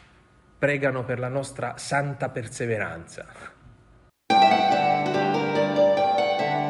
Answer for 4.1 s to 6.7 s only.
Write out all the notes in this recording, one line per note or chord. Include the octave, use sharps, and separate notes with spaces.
G2 G5
E5
F#5
D3 E5
F#4
G2 G4
A#4
G2 D5
D5
G2 G5
F#5
D3 E5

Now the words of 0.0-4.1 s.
pregano per la nostra santa perseveranza.